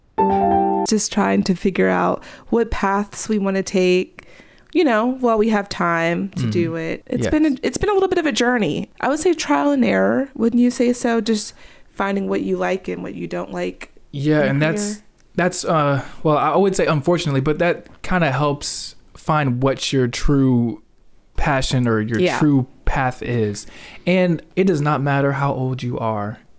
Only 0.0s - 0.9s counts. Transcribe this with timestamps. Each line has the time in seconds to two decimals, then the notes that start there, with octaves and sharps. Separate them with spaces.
0.18 G3 A5
0.30 G5
0.41 F5
0.46 E4 G5